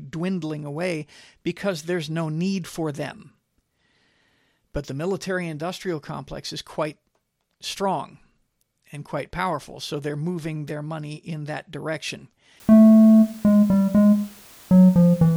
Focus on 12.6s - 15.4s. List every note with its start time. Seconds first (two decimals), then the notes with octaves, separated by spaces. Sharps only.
12.69 A3
13.45 G#3
13.70 G3
13.95 G#3
14.71 F#3
14.96 F3
15.21 E3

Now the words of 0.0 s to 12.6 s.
dwindling away because there's no need for them. But the military-industrial complex is quite strong and quite powerful, so they're moving their money in that direction.